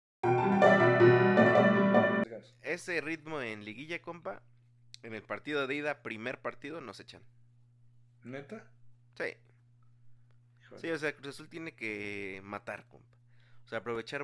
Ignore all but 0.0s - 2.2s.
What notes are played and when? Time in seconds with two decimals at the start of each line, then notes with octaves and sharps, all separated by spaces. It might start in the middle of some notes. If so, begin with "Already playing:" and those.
0.23 B2 G5
0.38 G3 A5
0.52 G5
0.61 G3 D5
0.66 E5
0.80 B2 E5
1.00 B2
1.18 G3
1.37 A2 D5
1.46 E5
1.55 G3 D5
1.75 G3
1.94 A2 D5